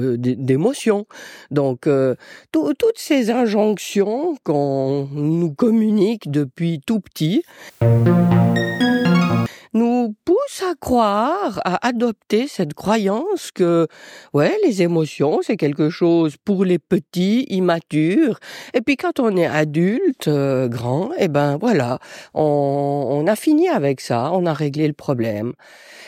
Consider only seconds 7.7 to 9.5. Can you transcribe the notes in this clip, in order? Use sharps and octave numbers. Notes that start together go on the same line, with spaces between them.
A#2
F3
A#2
A#2 A#6
B3 G#6
F3 F6
C#6
D#6
A#2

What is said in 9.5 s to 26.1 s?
nous poussent à croire, à adopter cette croyance que, ouais, les émotions, c'est quelque chose pour les petits, immatures. Et puis quand on est adulte, euh, grand, eh ben voilà, on, on a fini avec ça, on a réglé le problème.